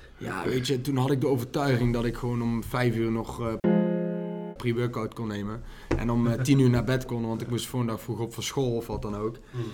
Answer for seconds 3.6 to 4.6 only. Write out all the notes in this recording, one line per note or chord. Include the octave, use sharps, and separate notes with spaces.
F3 G#3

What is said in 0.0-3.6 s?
Ja, weet je, toen had ik de overtuiging dat ik gewoon om vijf uur nog